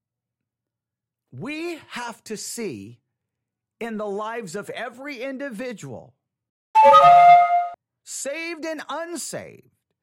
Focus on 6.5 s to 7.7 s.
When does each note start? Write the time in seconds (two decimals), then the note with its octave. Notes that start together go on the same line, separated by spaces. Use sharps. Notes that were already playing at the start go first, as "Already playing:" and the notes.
6.75 A5
6.84 C#5
6.93 D#6
7.02 F5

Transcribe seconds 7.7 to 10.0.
saved and unsaved,